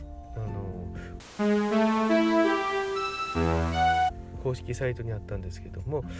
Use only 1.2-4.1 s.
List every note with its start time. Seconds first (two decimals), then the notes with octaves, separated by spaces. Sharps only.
1.39 G#3
1.71 A3
2.09 E4
2.44 G4
2.95 E6
3.35 E2
3.72 F#5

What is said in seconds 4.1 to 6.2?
公式サイトにあったんですけども